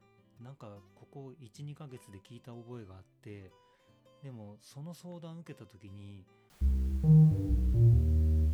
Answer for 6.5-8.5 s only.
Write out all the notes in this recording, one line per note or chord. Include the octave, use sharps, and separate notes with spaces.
C2
D#3
G2
B1
A#2
D#2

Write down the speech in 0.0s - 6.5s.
なんかここ12ヶ月で聞いた覚えがあって でもその相談受けた時に